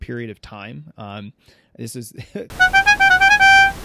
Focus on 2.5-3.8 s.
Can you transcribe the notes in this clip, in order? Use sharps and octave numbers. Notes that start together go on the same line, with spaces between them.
F#5
G5
G#5
G5
F#5
G5
G#5
G5